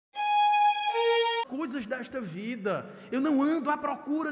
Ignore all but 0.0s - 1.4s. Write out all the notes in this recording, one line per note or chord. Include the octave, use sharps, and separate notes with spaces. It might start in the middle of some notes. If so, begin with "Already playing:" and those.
G#5
A#4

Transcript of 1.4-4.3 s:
coisas desta vida, eu não ando à procura